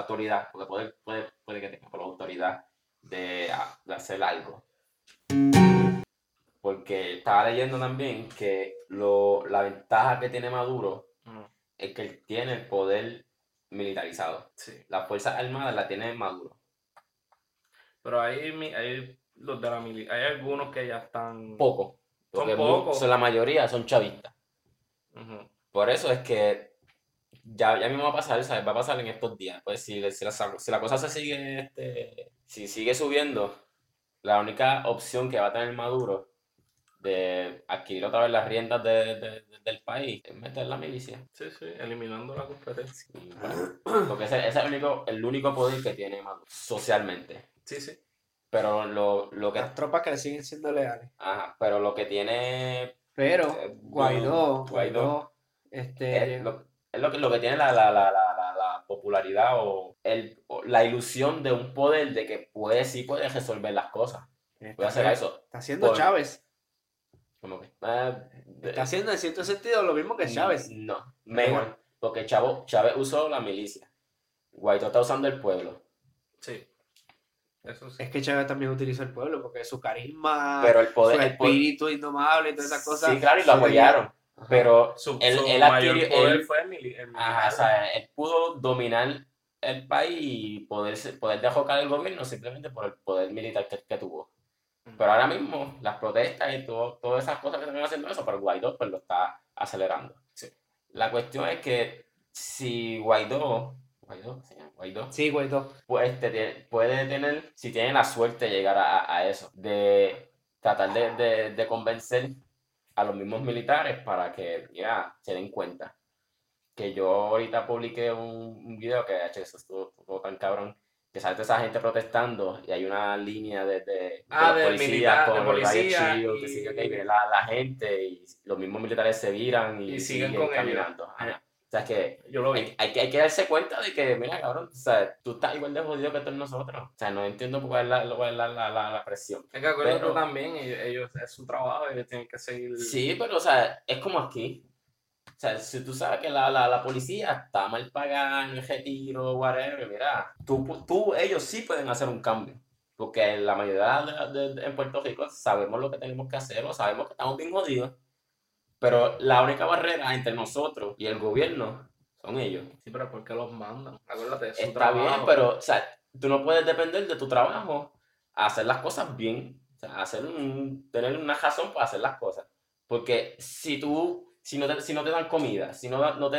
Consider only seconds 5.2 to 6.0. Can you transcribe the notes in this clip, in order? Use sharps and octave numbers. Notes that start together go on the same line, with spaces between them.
C#3
E2 C3 D#3 F#3 G5 A#5